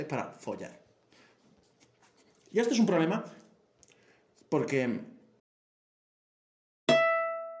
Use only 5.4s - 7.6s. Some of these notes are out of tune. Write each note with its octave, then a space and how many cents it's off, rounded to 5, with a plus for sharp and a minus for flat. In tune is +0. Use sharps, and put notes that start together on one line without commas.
E5 +5